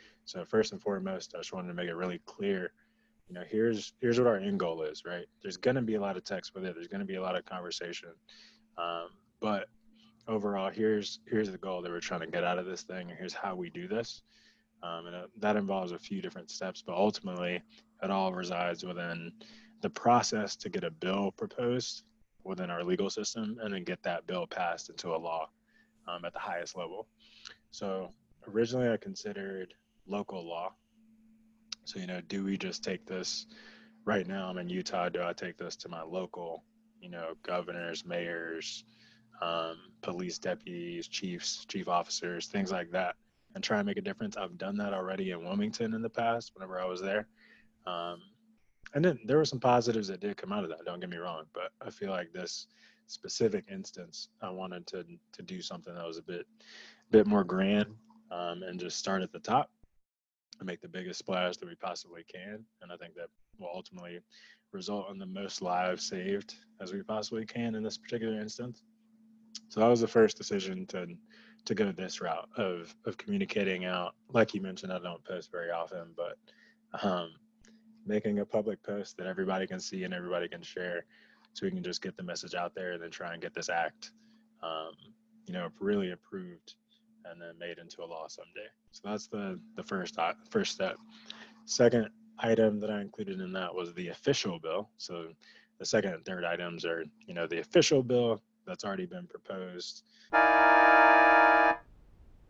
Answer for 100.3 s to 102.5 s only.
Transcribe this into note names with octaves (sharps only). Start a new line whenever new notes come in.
D#4 E4 A#4 D5 F5 G#5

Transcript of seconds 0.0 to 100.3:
So first and foremost, I just wanted to make it really clear. You know, here's here's what our end goal is, right? There's going to be a lot of text with it. There's going to be a lot of conversation, um, but overall here's here's the goal that we're trying to get out of this thing and here's how we do this um, and uh, that involves a few different steps but ultimately it all resides within the process to get a bill proposed within our legal system and then get that bill passed into a law um, at the highest level so originally i considered local law so you know do we just take this right now i'm in utah do i take this to my local you know governors mayors um, police deputies, chiefs, chief officers, things like that, and try and make a difference. I've done that already in Wilmington in the past whenever I was there. Um, and then there were some positives that did come out of that. Don't get me wrong, but I feel like this specific instance, I wanted to to do something that was a bit bit more grand um, and just start at the top and make the biggest splash that we possibly can. And I think that will ultimately result in the most lives saved as we possibly can in this particular instance. So that was the first decision to to go this route of of communicating out. Like you mentioned, I don't post very often, but um, making a public post that everybody can see and everybody can share, so we can just get the message out there and then try and get this act, um, you know, really approved and then made into a law someday. So that's the the first uh, first step. Second item that I included in that was the official bill. So the second and third items are, you know, the official bill that's already been proposed